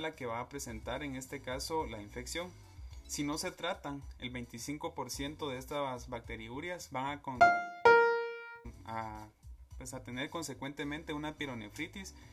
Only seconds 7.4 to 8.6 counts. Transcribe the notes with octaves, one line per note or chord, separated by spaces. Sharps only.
F5
A#4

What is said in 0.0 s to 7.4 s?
La que va a presentar en este caso la infección. Si no se tratan, el 25% de estas bacteriurias van